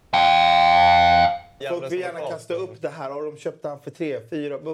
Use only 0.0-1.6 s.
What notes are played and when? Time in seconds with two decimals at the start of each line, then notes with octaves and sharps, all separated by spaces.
0.14 F5 G5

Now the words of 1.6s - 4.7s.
vill gärna, kasta upp det här. Har de köpt han för tre, fyra?